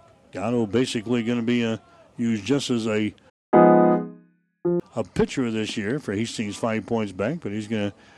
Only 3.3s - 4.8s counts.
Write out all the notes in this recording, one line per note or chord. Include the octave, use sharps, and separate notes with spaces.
F3 G#3 B3 D#4 G#4
F3